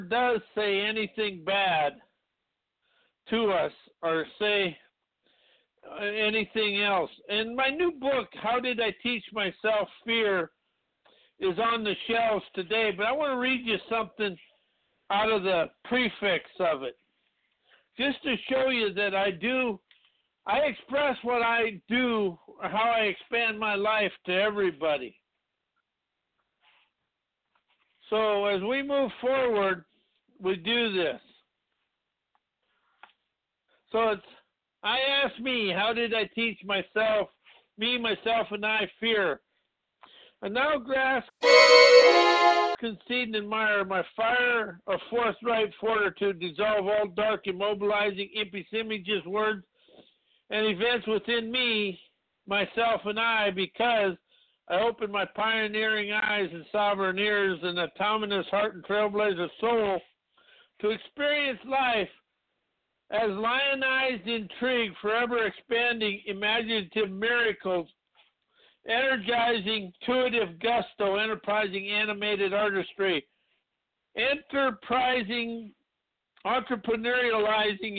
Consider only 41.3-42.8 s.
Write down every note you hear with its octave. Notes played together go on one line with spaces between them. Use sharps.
B4 C#5 D#5 C6 E6 C#7
F4 G#4